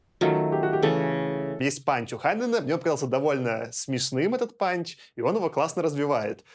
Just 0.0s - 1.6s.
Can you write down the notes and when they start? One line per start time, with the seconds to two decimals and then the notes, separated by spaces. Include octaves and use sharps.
0.21 D#3 F#3 A3 C#4 F4
0.52 G4
0.63 F#4
0.73 G4
0.83 C#3 E3 A3 A4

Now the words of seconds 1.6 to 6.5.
есть панч у Хайнлайна, мне показался довольно смешным этот панч, и он его классно развивает.